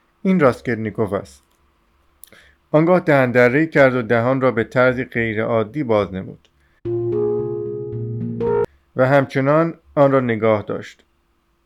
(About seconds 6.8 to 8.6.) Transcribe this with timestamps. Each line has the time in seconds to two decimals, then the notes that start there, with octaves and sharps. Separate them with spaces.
6.85 A#2 F4
7.12 A#3 G#4
7.39 C3
7.66 G#3
7.92 A#2
8.21 F3 A#3
8.41 A#4
8.47 A#2 G#4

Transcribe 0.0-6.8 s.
این راسکرنیکوف است. آنگاه دهن کرد و دهان را به طرزی غیرعادی باز نمود